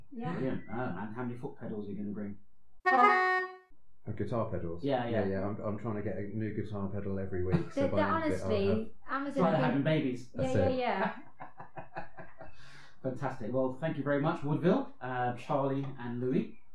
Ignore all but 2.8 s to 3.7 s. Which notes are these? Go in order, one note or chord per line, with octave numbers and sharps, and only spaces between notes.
F#4
C4
B3
G#4
F#4